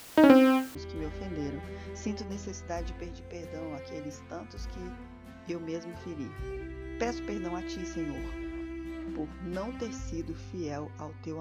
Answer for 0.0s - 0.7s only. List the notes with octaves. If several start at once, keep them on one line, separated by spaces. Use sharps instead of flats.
D#4
C#4
C4